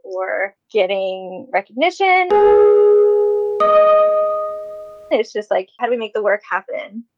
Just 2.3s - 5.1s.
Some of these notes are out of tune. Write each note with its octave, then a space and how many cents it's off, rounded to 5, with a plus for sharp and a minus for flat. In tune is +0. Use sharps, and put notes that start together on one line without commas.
G#4 -5 B4 -25 G#5 +10
D#5 +0 D#6 -5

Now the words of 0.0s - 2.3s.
or getting recognition.